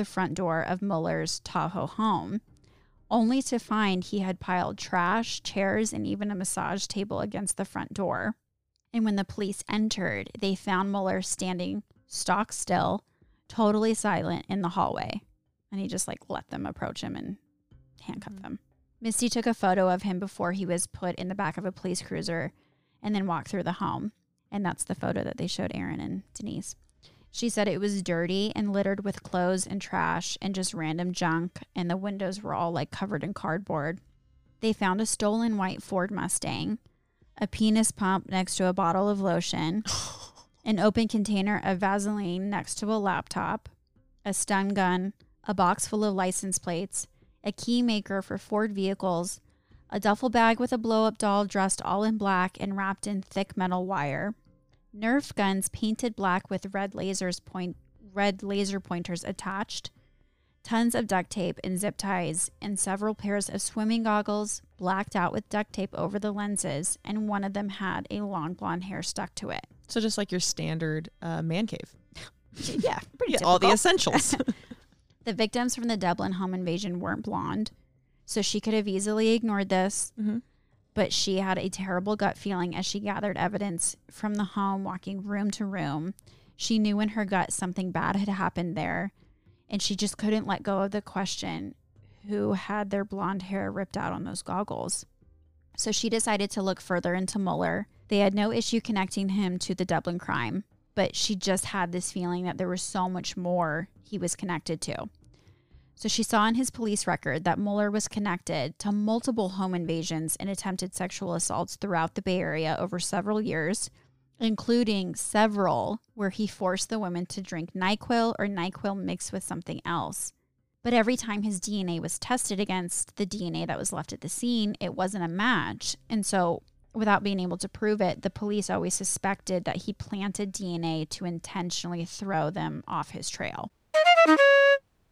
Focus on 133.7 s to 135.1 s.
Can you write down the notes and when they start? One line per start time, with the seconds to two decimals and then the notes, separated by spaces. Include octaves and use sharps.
133.94 D#5
134.05 F5
134.16 E5
134.27 D#4
134.38 C#5